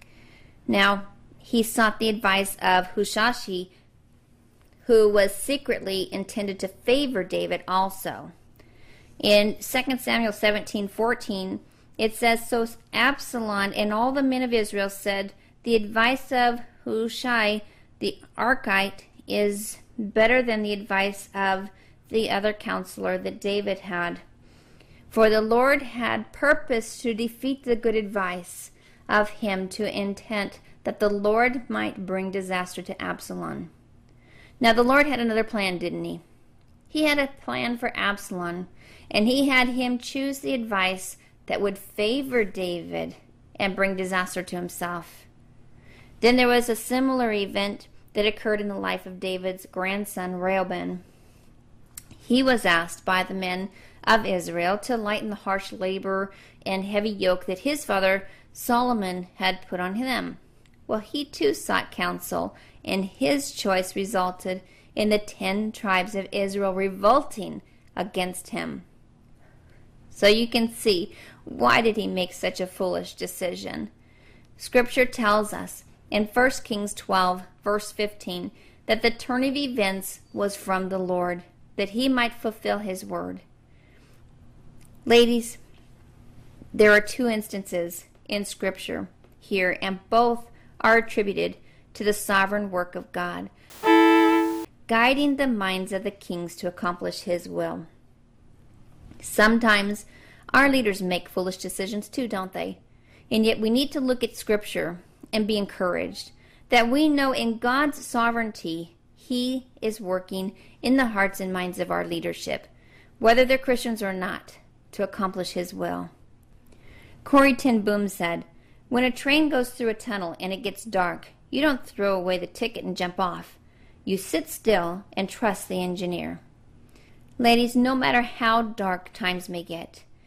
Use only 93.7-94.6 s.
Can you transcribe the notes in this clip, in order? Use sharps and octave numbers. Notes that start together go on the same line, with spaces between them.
E4 A4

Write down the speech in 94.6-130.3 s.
guiding the minds of the kings to accomplish his will. Sometimes our leaders make foolish decisions too, don't they? And yet we need to look at Scripture and be encouraged that we know in God's sovereignty, He is working in the hearts and minds of our leadership, whether they're Christians or not, to accomplish His will. Corrie ten Boom said, When a train goes through a tunnel and it gets dark, you don't throw away the ticket and jump off. You sit still and trust the engineer. Ladies, no matter how dark times may get,